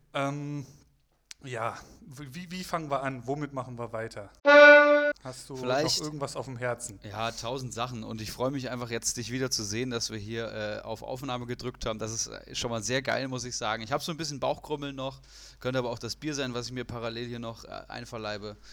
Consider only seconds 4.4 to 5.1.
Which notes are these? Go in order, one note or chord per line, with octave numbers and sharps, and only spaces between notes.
D4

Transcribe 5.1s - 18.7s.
Hast du Vielleicht, noch irgendwas auf dem Herzen? Ja, tausend Sachen. Und ich freue mich einfach jetzt, dich wieder zu sehen, dass wir hier äh, auf Aufnahme gedrückt haben. Das ist äh, schon mal sehr geil, muss ich sagen. Ich habe so ein bisschen Bauchkrummeln noch. Könnte aber auch das Bier sein, was ich mir parallel hier noch äh, einverleibe.